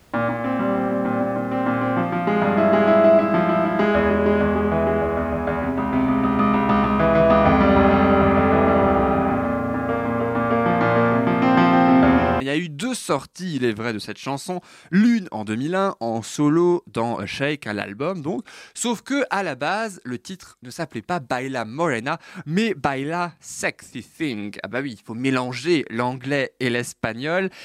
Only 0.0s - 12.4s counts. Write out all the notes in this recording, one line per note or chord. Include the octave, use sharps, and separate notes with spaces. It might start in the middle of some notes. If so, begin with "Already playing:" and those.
A#2
A#2
C4
G3
C4
G3
A#2
A#2
A#2
C4
A#2
C4
F3
F3
G#3
G2
E4
G#3
E4
E4
E4
F3
E4
E4
G#3
E2
G#3
G#3
E2
G#3
E3
G#3
E2
E2
E2
E2
C3
C#2
C3
C#2
C#2
C#2
C#2
C#2
C#2
E3
E3
C#2
F2
G3
F1
G3
G3
F2
F2
E3
G3
F1
F1
F2
A#2
A#2
A#2
A#2
A#3
A#2
A#3
A#2
A#3
F3
A#2
A#3
C3
F3
C4
F3
C4
C3
E2
C4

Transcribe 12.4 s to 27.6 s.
Il y a eu deux sorties, il est vrai, de cette chanson. L'une en 2001, en solo dans Shake, à l'album, donc. Sauf que, à la base, le titre ne s'appelait pas Baila Morena, mais Baila Sexy Thing. Ah bah oui, il faut mélanger l'anglais et l'espagnol.